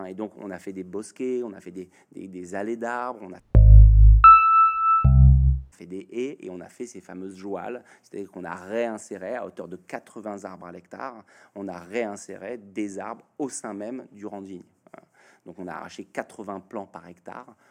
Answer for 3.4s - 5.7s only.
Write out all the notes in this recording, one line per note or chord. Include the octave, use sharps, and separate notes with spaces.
G#1
E6
C2